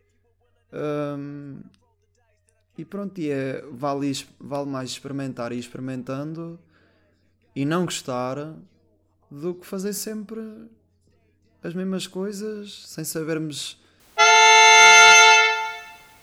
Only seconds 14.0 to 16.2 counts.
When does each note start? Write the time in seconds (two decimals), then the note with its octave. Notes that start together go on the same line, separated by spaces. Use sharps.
14.20 A4 F5